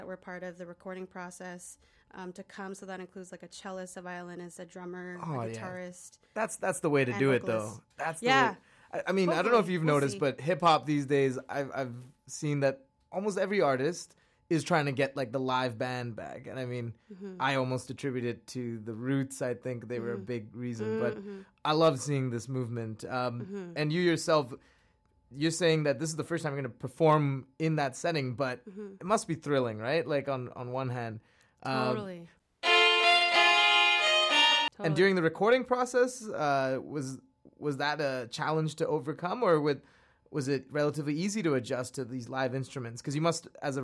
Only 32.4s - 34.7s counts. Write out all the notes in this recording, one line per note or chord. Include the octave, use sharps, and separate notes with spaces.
F4 A4
F5
F4 G#4
D#5
D4 A#5